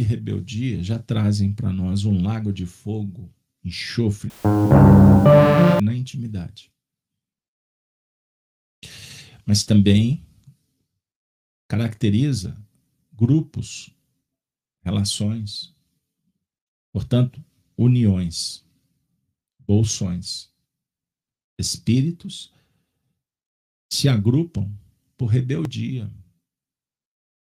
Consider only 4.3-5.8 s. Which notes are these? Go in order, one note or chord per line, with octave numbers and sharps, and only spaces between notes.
G#2
C#2 G2
D3 D5
F3